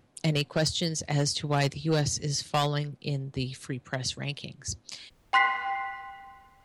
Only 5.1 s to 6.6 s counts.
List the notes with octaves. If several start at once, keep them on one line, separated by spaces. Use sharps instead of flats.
G5 C6 F#6 B6 C7